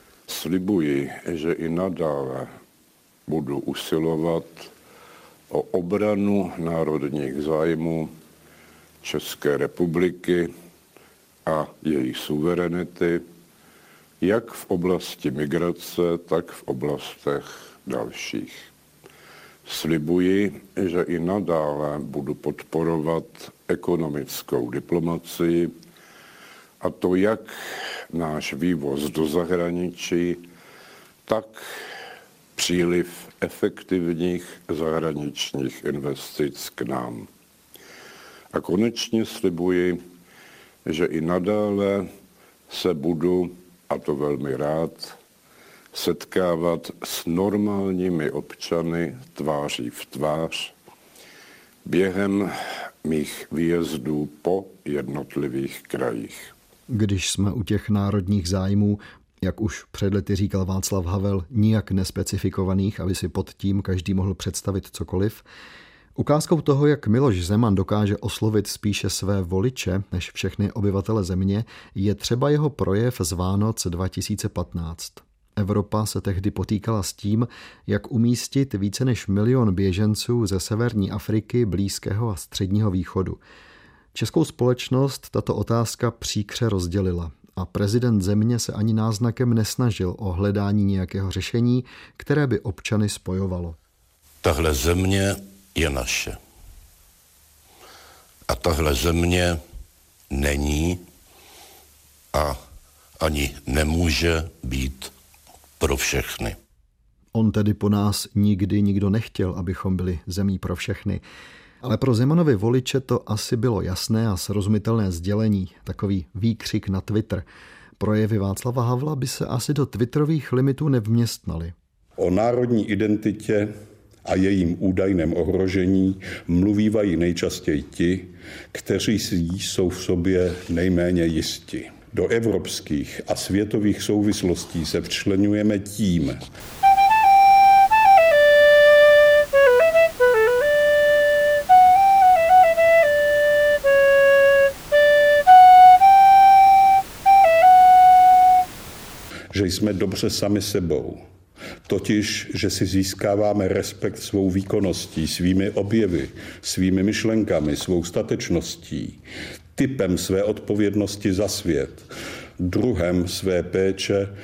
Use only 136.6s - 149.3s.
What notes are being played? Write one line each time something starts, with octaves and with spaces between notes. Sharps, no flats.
G5
G5
A5
G5
A5
G5
E5
D5
C#5
B4
E5
E5
B4
A4
B4
D5
F#5
G5
F#5
E5
F#5
E5
E5
D5
C#5
D5
F#5
G5
G5
E5
F#5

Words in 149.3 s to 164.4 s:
že jsme dobře sami sebou. Totiž, že si získáváme respekt svou výkonností, svými objevy, svými myšlenkami, svou statečností, typem své odpovědnosti za svět, druhem své péče